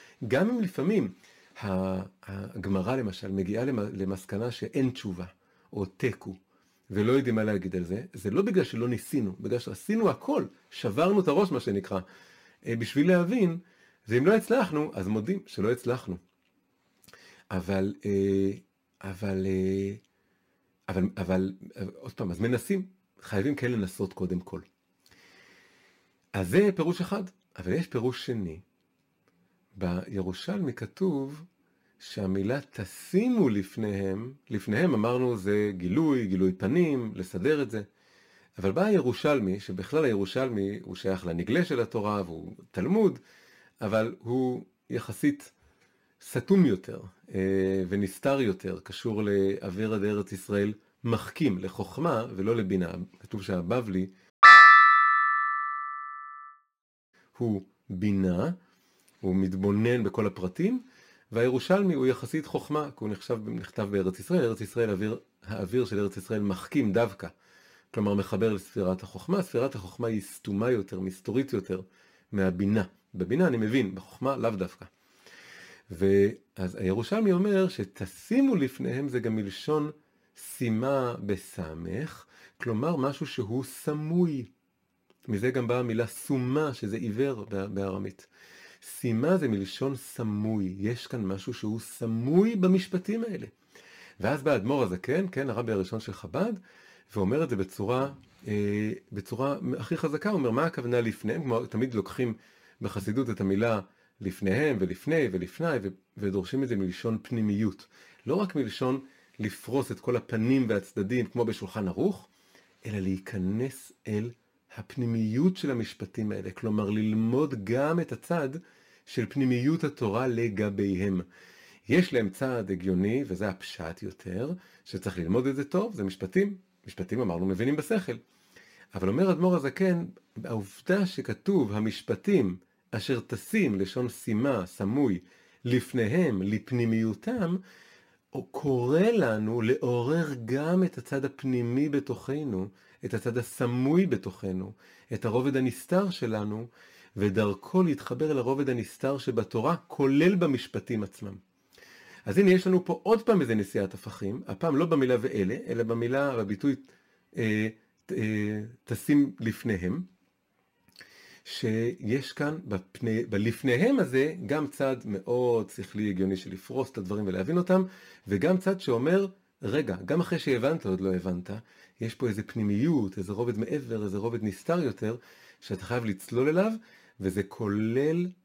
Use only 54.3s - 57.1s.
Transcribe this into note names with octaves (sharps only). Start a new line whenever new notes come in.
D6 E6 A6 B6